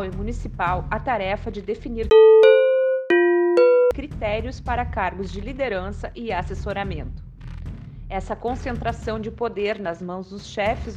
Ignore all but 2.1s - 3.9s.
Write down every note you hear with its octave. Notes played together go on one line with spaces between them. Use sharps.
A4
C5
F4
B4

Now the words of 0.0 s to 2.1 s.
e municipal a tarefa de definir